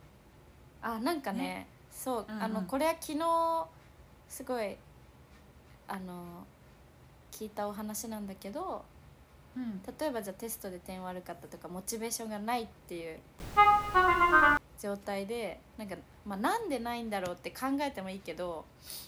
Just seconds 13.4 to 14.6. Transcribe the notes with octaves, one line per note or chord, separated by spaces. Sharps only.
G#4
F#4
F4
F4
D#4
D4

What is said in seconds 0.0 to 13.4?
あなんかねね。そう、あのこれは昨日すごいあの聞いたお話なんだけどうん。例えばじゃあテストで点悪かったとかモチベーションがないっていう